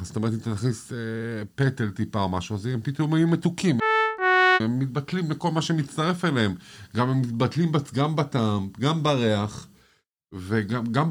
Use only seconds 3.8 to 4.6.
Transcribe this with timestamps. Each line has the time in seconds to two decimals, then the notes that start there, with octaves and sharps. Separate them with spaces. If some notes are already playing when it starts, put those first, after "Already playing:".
Already playing: A4
4.20 F#4